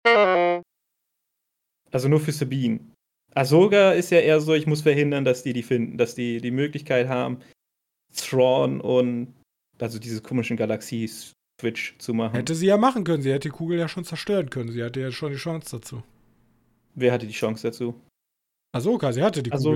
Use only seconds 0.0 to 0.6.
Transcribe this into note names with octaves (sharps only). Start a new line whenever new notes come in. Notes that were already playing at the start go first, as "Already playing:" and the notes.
A#3
G#3
F#3
F3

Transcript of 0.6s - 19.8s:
Also nur für Sabine. Ahsoka ist ja eher so, ich muss verhindern, dass die die finden, dass die die Möglichkeit haben, Thrawn und also diese komischen Galaxie-Switch zu machen. Hätte sie ja machen können. Sie hätte die Kugel ja schon zerstören können. Sie hatte ja schon die Chance dazu. Wer hatte die Chance dazu? Ahsoka, sie hatte die Ahsoka.